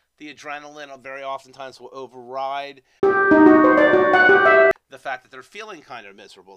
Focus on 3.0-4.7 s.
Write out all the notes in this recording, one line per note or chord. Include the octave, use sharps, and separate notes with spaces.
G4
D#4
F#4
C5
D5
F#4
F#5
G4
E5